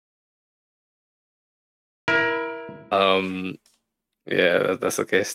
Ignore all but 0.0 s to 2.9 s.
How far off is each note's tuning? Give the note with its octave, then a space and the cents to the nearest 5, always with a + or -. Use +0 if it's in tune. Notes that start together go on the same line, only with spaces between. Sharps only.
E4 +0 A#4 +20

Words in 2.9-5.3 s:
Um, yeah, that's the case.